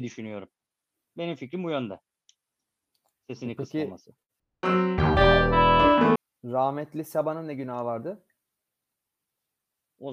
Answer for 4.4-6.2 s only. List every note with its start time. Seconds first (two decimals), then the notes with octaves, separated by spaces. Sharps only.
4.63 F#3 C4 E6
4.98 D#2 G4 G5
5.17 E1 G4 D5
5.52 E4
5.80 D4
5.98 E2 A3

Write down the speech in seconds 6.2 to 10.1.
Rahmetli Sabah'ın ne günahı vardı? O